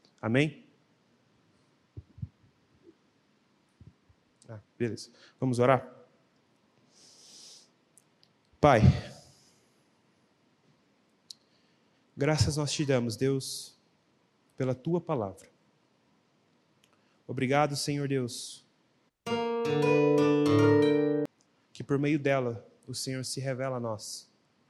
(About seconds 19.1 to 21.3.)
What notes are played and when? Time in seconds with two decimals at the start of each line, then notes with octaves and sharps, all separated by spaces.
19.26 A#3
19.65 D3
19.82 B4
20.18 D4
20.46 A2
20.59 A#4
20.82 G5